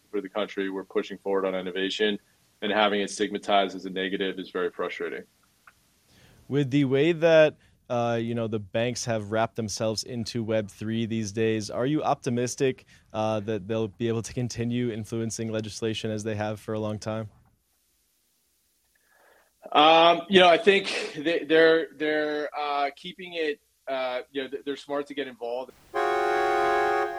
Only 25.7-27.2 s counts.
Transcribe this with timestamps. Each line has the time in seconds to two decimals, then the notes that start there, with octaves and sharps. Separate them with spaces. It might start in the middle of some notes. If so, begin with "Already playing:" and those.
25.95 F4 F#4 G#4 C#5 G5 C6